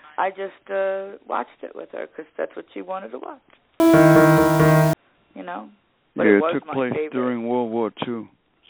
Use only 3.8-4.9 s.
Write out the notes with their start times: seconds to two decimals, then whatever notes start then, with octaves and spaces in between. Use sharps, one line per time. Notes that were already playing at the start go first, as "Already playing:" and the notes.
Already playing: E4
3.93 D#3
4.16 D#3
4.38 D#3
4.60 D#3